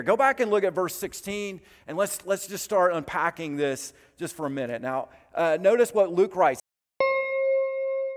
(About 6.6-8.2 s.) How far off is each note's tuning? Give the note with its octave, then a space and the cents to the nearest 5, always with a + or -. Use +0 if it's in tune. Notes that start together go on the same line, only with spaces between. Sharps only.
C5 +40